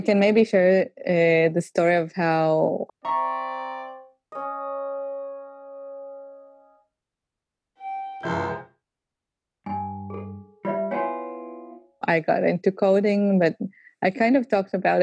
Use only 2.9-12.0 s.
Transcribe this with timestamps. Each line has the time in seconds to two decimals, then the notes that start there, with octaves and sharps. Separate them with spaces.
3.05 C4 D5 E5 A#5 C#6
4.32 C#4 D#5
7.78 G5
8.23 C#2 F#2 C3 F3 G#3 E4 G6
9.66 G2 G#5
10.10 G#4 A4
10.65 G3 F4 D5 E5
10.91 B3 E4 F4 C#5 G#5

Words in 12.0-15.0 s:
I got into coding, but I kind of talked about